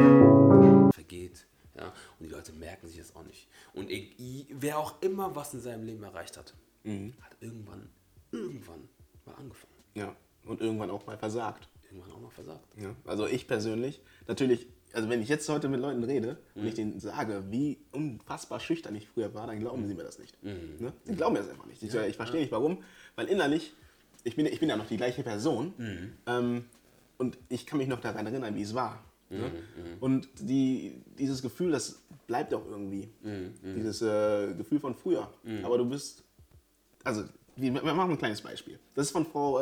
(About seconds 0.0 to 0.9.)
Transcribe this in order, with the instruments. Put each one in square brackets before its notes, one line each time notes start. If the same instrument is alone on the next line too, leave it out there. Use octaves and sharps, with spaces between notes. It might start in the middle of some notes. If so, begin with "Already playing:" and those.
Already playing: [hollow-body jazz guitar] C#3 [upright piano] B3
[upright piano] A2
G3